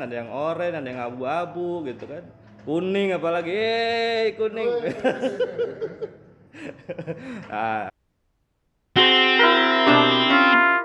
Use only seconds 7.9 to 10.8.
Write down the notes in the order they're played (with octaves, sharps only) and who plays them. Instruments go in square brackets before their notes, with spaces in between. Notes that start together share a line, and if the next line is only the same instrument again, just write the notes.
[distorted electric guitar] C4 [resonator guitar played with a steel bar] F#4 G#4 C5
[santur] E4 A#4
[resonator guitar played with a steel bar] B2 D4 G4 [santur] D6
[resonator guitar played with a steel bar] C#4 [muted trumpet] F4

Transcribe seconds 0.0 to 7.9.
ada yang oranye ada yang abu-abu gitu kan. Kuning apalagi eh kuning nah,